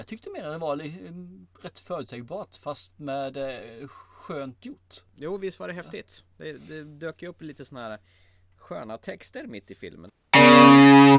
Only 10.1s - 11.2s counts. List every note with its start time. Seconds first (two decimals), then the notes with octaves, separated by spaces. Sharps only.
10.35 C#3 B3 A#4 D5
10.63 C#4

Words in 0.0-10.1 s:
Jag tyckte mer att det var rätt förutsägbart fast med eh, skönt gjort. Jo, visst var det häftigt. Det, det dök ju upp lite sådana här sköna texter mitt i filmen.